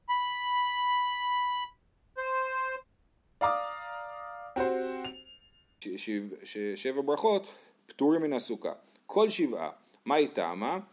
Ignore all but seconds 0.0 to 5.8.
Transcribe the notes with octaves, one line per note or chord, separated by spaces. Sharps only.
B5
C5
D5 F5 A#5 D6 D#6
C4 F#4 G4 C5
F7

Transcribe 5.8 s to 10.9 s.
שבע ברכות, פטורים מן הסוכה. כל שבעה, מה היא טעמה?